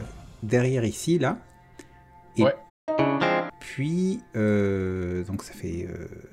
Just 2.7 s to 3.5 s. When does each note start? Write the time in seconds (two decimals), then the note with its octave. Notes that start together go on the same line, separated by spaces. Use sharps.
2.88 D#4
2.99 C#3 D4 E4
3.21 F3 G#3 C4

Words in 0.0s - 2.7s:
derrière ici, là. Et Ouais.